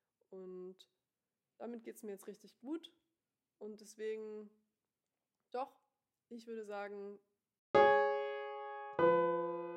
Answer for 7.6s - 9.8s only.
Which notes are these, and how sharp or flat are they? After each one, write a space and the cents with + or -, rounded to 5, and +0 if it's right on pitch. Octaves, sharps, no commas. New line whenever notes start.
G#4 +0 C#5 +0
F3 -10 B4 +25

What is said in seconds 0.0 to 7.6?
Und damit geht es mir jetzt richtig gut. Und deswegen, doch, ich würde sagen,